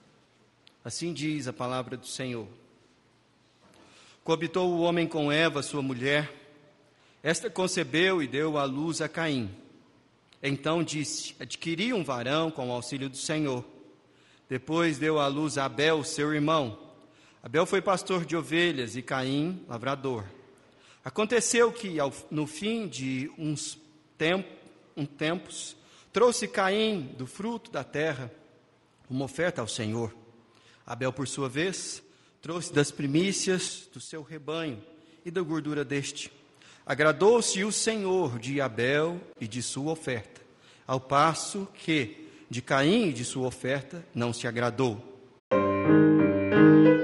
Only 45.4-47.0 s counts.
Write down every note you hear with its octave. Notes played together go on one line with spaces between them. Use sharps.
G2 C5
D#3 G#3
G2
D#3 G#3
B4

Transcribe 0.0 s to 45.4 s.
Assim diz a palavra do Senhor. Coabitou o homem com Eva, sua mulher. Esta concebeu e deu à luz a Caim. Então disse: Adquiri um varão com o auxílio do Senhor. Depois deu à luz a Abel, seu irmão. Abel foi pastor de ovelhas e Caim, lavrador. Aconteceu que, no fim de uns um tempos, trouxe Caim do fruto da terra uma oferta ao Senhor. Abel, por sua vez, trouxe das primícias do seu rebanho e da gordura deste. Agradou-se o Senhor de Abel e de sua oferta, ao passo que de Caim e de sua oferta não se agradou.